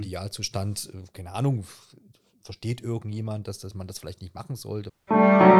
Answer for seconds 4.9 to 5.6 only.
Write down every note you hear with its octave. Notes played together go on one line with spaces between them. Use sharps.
G3 A3
F#3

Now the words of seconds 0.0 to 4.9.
Idealzustand, äh, keine Ahnung, versteht irgendjemand, dass, dass man das vielleicht nicht machen sollte.